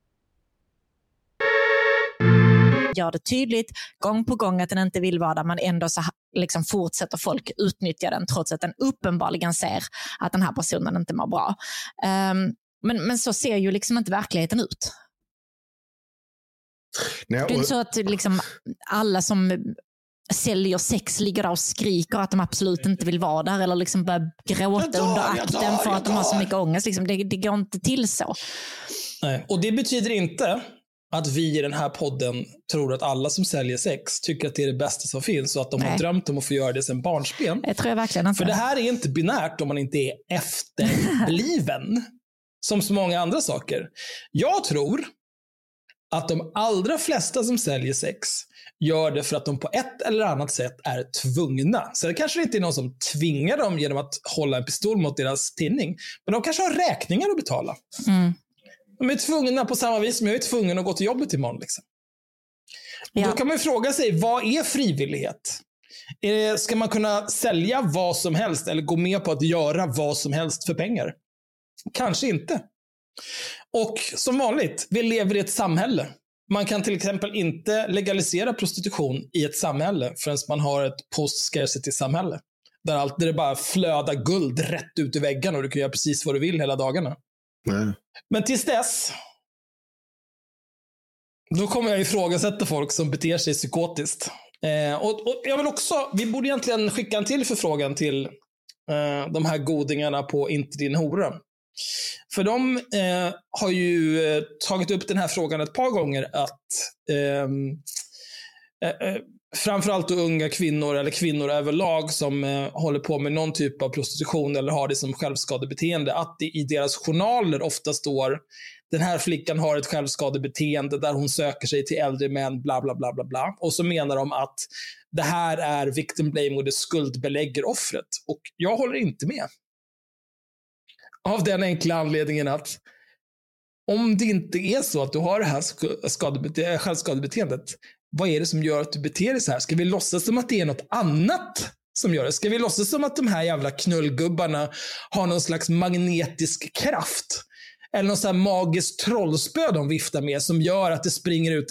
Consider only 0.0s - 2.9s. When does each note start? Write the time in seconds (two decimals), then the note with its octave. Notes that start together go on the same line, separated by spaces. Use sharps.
1.40 A4 A#4 C#5
2.20 A#2 F3 A4
2.72 C4 G#4 C#5